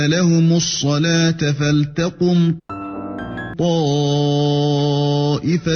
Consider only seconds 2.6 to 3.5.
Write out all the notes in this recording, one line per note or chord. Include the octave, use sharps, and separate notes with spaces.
G2 E6
G3 B3 D#4
A#1 G6
G#6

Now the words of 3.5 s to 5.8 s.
طائفه